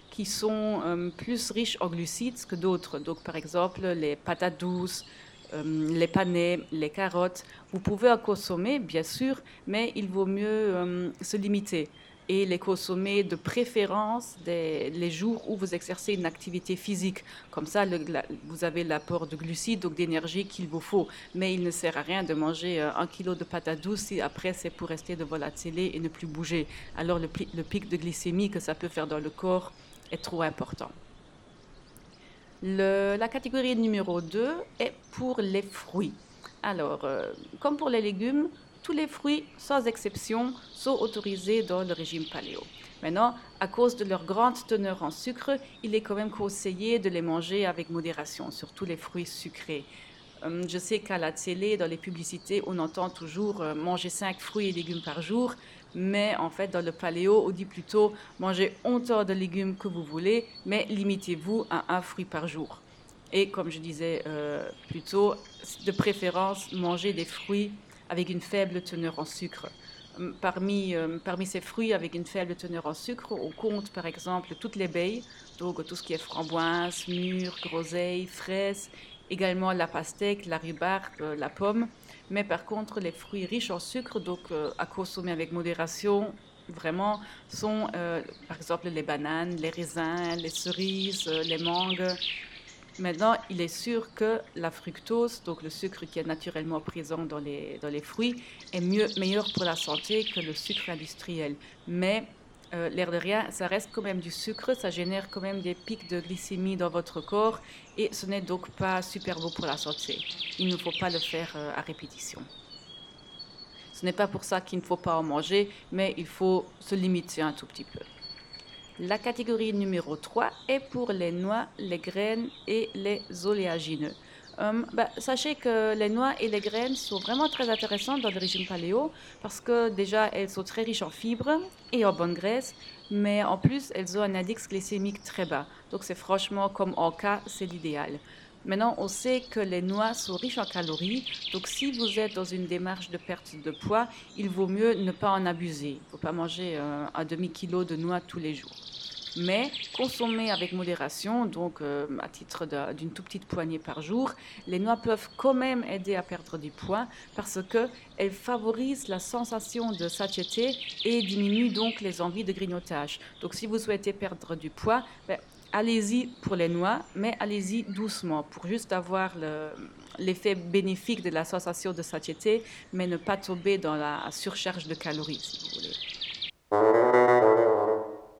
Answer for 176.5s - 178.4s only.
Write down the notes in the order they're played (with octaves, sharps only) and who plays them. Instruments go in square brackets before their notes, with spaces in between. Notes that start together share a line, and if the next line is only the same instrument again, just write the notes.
[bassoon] G#2
A2
A#2
B2
B2
B2
A2
A#2
A2
G#2
A2